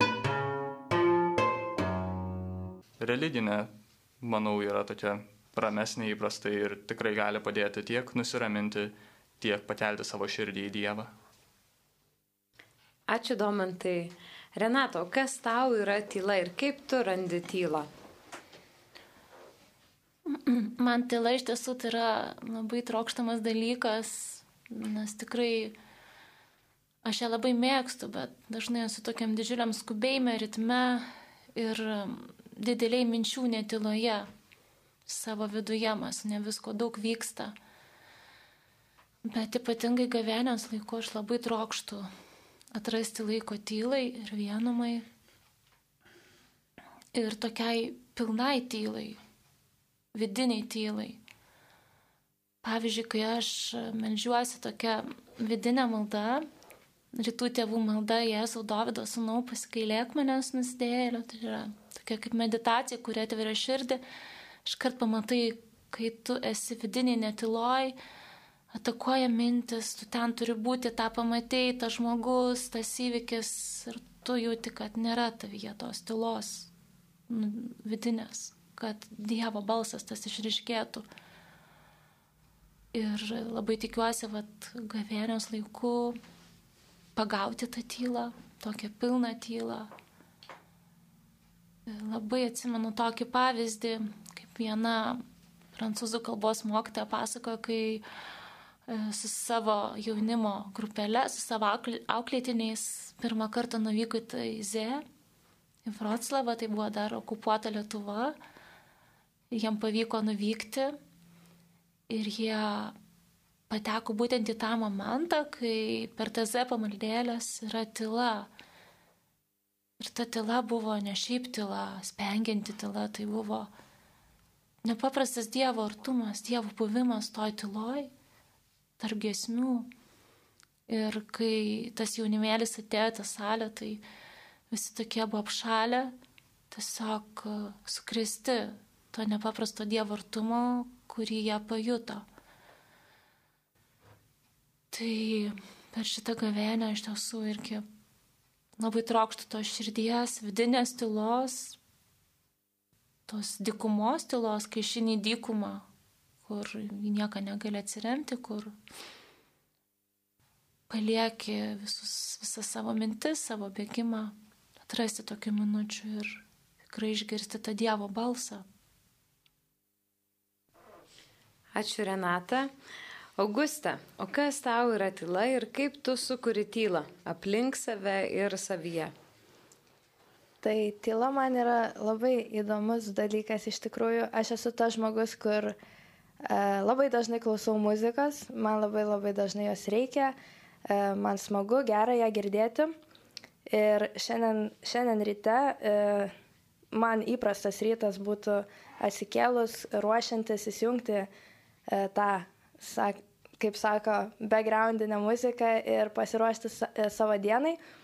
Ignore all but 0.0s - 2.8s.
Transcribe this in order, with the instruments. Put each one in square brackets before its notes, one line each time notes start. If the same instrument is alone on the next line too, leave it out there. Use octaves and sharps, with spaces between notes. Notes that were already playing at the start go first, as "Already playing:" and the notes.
[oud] B4
C#3
F3
C5
F#2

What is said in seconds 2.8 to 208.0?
religinė, manau, yra tokia ramesnė įprastai ir tikrai gali padėti tiek nusiraminti, tiek pakelti savo širdį į Dievą. Ačiū, Domantai. Renato, kas tau yra tyla ir kaip tu randi tylą? Man tyla iš tiesų tai yra labai trokštamas dalykas, nes tikrai aš ją labai mėgstu, bet dažnai esu tokiam didžiuliam skubėjime, ritme ir dideliai minčių netiloje savo viduje, mas ne visko daug vyksta. Bet ypatingai gavenės laiko aš labai trokštų atrasti laiko tylai ir vienumai. Ir tokiai pilnai tylai, vidiniai tylai. Pavyzdžiui, kai aš melžiuosi tokia vidinė malda, rytų tėvų malda Jėzau Davido sūnau pasikailėk manęs nusidėlio, tai yra tokia kaip meditacija, kuri atveria širdį, iškart pamatai, kai tu esi vidiniai netiloj, atakuoja mintis, tu ten turi būti, tą pamatėjai, tas žmogus, tas įvykis ir tu jauti, kad nėra tavyje tos tylos nu, vidinės, kad Dievo balsas tas išriškėtų. Ir labai tikiuosi, kad gavėnios laiku pagauti tą tylą, tokią pilną tylą. Labai atsimenu tokį pavyzdį, kaip viena prancūzų kalbos mokytoja pasakojo, kai e, su savo jaunimo grupelė, su savo auklėtiniais pirmą kartą nuvyko į Taizė, į Vroclavą, tai buvo dar okupuota Lietuva. Jiem pavyko nuvykti ir jie pateko būtent į tą momentą, kai per TZ pamaldėlės yra tyla. Ir ta tyla buvo ne šiaip tyla, spengianti tyla, tai buvo nepaprastas Dievo artumas, Dievo buvimas toj tyloj, tarp gesmių. Ir kai tas jaunimėlis atėjo į tą salę, tai visi tokie buvo apšalę, tiesiog sukristi to nepaprasto Dievo artumo, kurį jie pajuto. Tai per šitą gavenę iš tiesų irgi labai trokštų tos širdies, vidinės tylos, tos dikumos tylos, kai šinį dykumą, kur į nieką negali atsiremti, kur palieki visus, visas savo mintis, savo bėgimą, atrasti tokių minučių ir tikrai išgirsti tą Dievo balsą. Ačiū Renata. Augusta, o kas tau yra tyla ir kaip tu sukuri tylą aplink save ir savyje? Tai tyla man yra labai įdomus dalykas iš tikrųjų. Aš esu tas žmogus, kur e, labai dažnai klausau muzikos, man labai labai dažnai jos reikia, e, man smagu, gera ją girdėti. Ir šiandien, šiandien ryte e, man įprastas rytas būtų atsikėlus, ruošiantis įsijungti e, tą sak, kaip sako, backgroundinę muziką ir pasiruošti e, savo dienai.